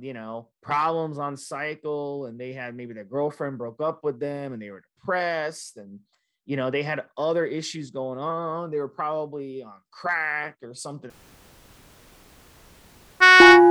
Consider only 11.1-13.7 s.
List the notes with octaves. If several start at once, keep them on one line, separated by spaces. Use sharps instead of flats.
F#4
F4 G#5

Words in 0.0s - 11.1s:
you know problems on cycle and they had maybe their girlfriend broke up with them and they were depressed and you know they had other issues going on they were probably on crack or something